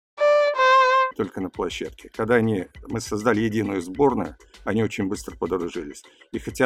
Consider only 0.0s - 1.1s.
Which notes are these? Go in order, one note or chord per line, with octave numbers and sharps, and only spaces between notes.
D5
C5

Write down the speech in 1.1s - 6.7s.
только на площадке. Когда они, мы создали единую сборную, они очень быстро подружились. И хотя